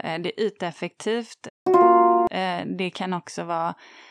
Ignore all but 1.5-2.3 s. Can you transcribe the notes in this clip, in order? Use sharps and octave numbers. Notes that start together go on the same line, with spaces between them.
F#4
F4
A#3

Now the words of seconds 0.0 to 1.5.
Eh, Det är yteffektivt.